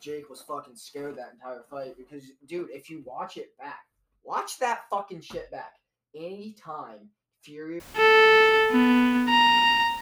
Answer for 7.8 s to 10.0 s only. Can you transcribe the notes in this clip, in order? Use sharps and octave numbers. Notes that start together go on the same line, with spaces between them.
A4
B3
A#5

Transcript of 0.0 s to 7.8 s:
Jake was fucking scared that entire fight because, dude, if you watch it back, watch that fucking shit back. Anytime Fury